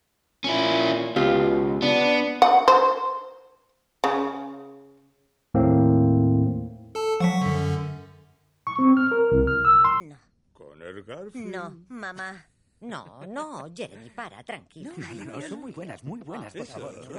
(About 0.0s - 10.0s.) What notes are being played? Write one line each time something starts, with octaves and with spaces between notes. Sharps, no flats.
A#2 C#4 E4
C#2 B2 F4 G4
B3 D4
F#5
C5
C#3
D#2 A2 A#3 C4
A4 A5
F3 F#3 F#5 C#6 B6
F#2 D3
C#6
C4
F6
A#4
C2
F6
E6
C6